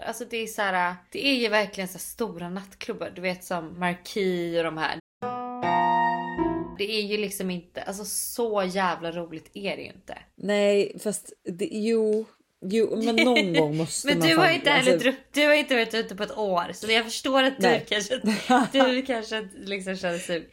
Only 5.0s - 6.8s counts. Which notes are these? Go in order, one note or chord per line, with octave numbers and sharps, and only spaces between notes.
B3
F3 F5 G5 A#5 A#6
A1 E4 F4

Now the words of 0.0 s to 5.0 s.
Alltså det är så här, det är ju verkligen så stora nattklubbar. Du vet som Marquis och de här.